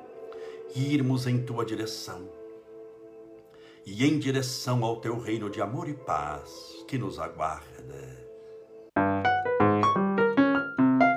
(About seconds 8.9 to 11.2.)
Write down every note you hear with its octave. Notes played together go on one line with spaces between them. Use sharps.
G2
F#5
B4
G#2
C#6
G3
A#4
C#4
F6
C3
F5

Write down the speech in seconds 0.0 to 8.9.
irmos em tua direção e em direção ao teu reino de amor e paz que nos aguarda.